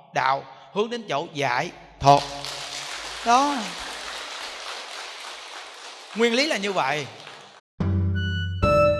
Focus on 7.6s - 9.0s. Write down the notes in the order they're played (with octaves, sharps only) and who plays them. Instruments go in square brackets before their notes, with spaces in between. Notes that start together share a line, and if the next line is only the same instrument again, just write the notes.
[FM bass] F#2 [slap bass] E3 G3
[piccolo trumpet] F#6
[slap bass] E2 G#2 D3 [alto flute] D5 [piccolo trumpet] E6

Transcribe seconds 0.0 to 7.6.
đạo, hướng đến chỗ giải thoát đó. Nguyên lý là như vậy.